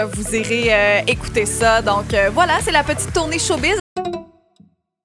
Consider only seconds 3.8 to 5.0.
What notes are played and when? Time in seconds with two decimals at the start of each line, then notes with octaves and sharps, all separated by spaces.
3.97 F#4
4.05 F4
4.13 E4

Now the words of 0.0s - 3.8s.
Vous irez euh, écouter ça. Donc euh, voilà, c'est la petite tournée showbiz.